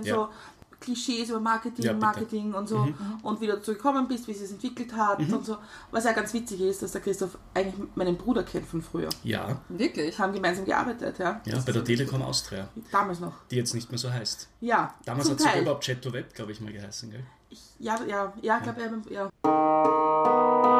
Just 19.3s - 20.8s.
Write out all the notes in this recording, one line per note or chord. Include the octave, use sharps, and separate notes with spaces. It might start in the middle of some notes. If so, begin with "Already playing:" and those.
D#3
D#3
B3
B3